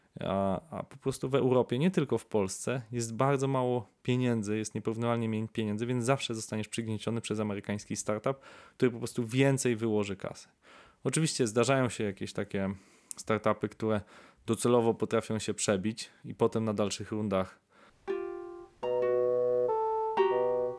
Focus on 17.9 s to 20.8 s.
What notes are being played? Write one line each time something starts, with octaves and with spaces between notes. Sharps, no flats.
F4 G4
B2 A#5
F#4
A4
F#4 G4 A#5
B2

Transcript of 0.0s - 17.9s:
A, a, po prostu w Europie, nie tylko w Polsce, jest bardzo mało pieniędzy, jest nieporównywalnie mniej pieniędzy, więc zawsze zostaniesz przygnieciony przez amerykański startup, który po prostu więcej wyłoży kasy. Oczywiście zdarzają się jakieś takie startupy, które docelowo potrafią się przebić i potem na dalszych rundach